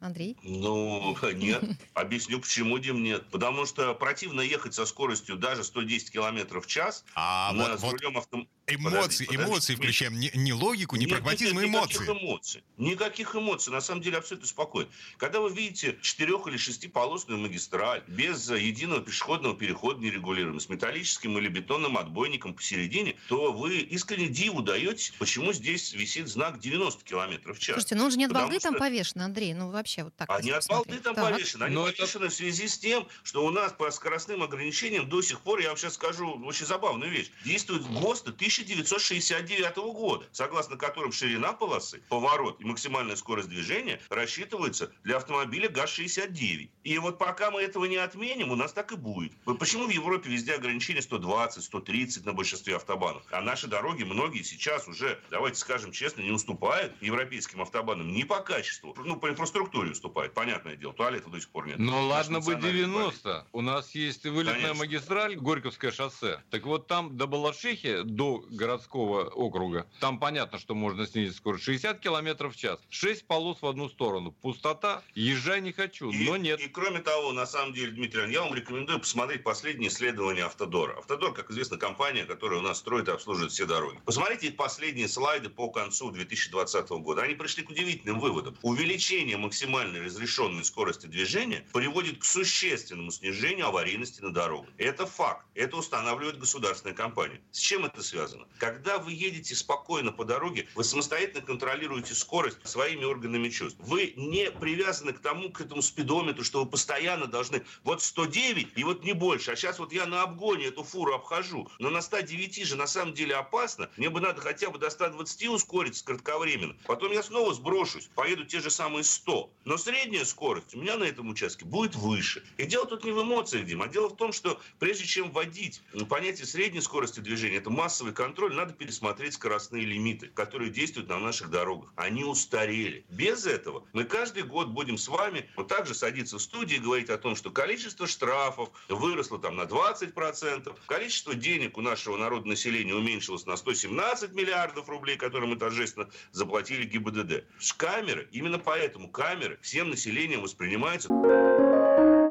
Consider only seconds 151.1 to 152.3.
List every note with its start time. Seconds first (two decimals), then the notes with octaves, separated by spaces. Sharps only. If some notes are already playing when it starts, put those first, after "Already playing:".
Already playing: A#3 C#4 F#4
151.24 A#4
151.29 C5
151.44 C5
151.58 C#4 C#5
151.73 D#5
151.85 C#5
151.97 D#4 D#5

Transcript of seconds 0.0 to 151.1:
Андрей? Ну, нет. Объясню, почему, Дим, нет. Потому что противно ехать со скоростью даже 110 километров в час А на, вот- с вот рулем. Эмоции, Подожди, эмоции подожди. включаем. Не, не логику, не Нет, прагматизм, а нет, эмоции. Никаких эмоций. Никаких эмоций. На самом деле абсолютно спокойно. Когда вы видите четырех- или шестиполосную магистраль без единого пешеходного перехода нерегулируемого, с металлическим или бетонным отбойником посередине, то вы искренне диву даете, почему здесь висит знак 90 километров в час. Слушайте, ну он же не от балды там что- повешен, Андрей. Ну, вообще, вот так. Они если от балды там Так. повешены. Они Но это- повешены в связи с тем, что у нас по скоростным ограничениям до сих пор, я вам сейчас скажу очень забавную вещь, действует ГОСТы 1969 года, согласно которым ширина полосы, поворот и максимальная скорость движения рассчитываются для автомобиля ГАЗ-69. И вот пока мы этого не отменим, у нас так и будет. Почему в Европе везде ограничение 120, 130 на большинстве автобанов, а наши дороги, многие сейчас уже, давайте скажем честно, не уступают европейским автобанам ни по качеству, ну, по инфраструктуре уступают, понятное дело, туалета до сих пор нет. Ну ладно бы национальный 90. У нас есть вылетная Конечно. магистраль, Горьковское шоссе. Так вот там до Балашихи, до городского округа, там понятно, что можно снизить скорость 60 километров в час. 6 полос в одну сторону. Пустота. Езжай не хочу. И, Но нет. и кроме того, на самом деле, Дмитрий, я вам рекомендую посмотреть последние исследования Автодора. Автодор, как известно, компания, которая у нас строит и обслуживает все дороги. Посмотрите их последние слайды по концу 2020 года. Они пришли к удивительным выводам. Увеличение максимальной разрешенной скорости движения приводит к существенному снижению аварийности на дорогах. Это факт. Это устанавливает государственная компания. С чем это связано? Сказано. Когда вы едете спокойно по дороге, вы самостоятельно контролируете скорость своими органами чувств. Вы не привязаны к тому, к этому спидометру, что вы постоянно должны вот 109 и вот не больше. А сейчас вот я на обгоне эту фуру обхожу. Но на 109 же на самом деле опасно. Мне бы надо хотя бы до 120 ускориться кратковременно. Потом я снова сброшусь, поеду те же самые 100. Но средняя скорость у меня на этом участке будет выше. И дело тут не в эмоциях, Дим, а дело в том, что прежде чем вводить понятие средней скорости движения, это массовый контроль, надо пересмотреть скоростные лимиты, которые действуют на наших дорогах. Они устарели. Без этого мы каждый год будем с вами вот так же садиться в студии и говорить о том, что количество штрафов выросло там на 20%, количество денег у нашего народного населения уменьшилось на 117 миллиардов рублей, которые мы торжественно заплатили ГИБДД. Камеры, именно поэтому камеры всем населением воспринимаются